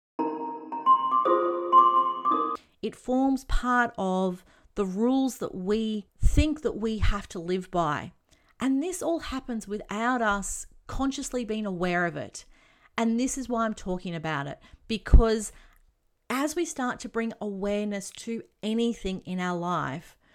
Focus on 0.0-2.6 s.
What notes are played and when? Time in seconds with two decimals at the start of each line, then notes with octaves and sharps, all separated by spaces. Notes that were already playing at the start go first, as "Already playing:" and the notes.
0.19 D#4 A#4 A#5
0.72 A#5
0.86 C6
0.99 C6
1.11 D6
1.25 F4 G#4 C5 D#6
1.72 C6
1.78 D6
1.96 C6
2.25 D6
2.31 D#4 A#4 D#6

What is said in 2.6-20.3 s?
It forms part of the rules that we think that we have to live by. And this all happens without us consciously being aware of it. And this is why I'm talking about it because as we start to bring awareness to anything in our life,